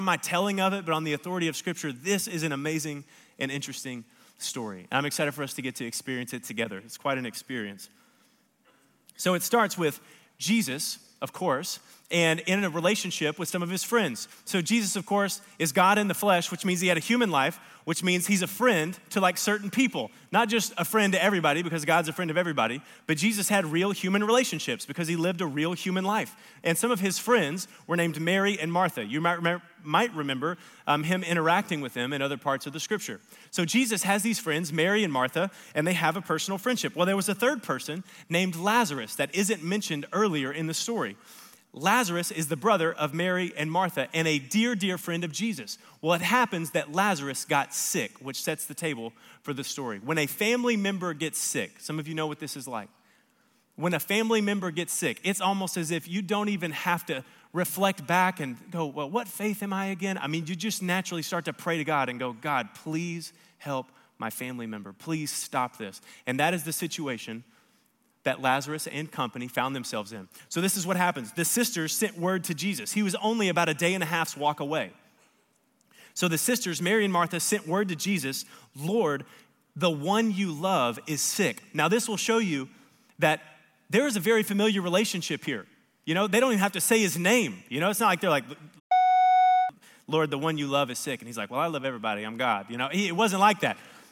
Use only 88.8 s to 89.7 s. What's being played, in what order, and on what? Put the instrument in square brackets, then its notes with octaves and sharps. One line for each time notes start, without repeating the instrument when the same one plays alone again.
[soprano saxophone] F#5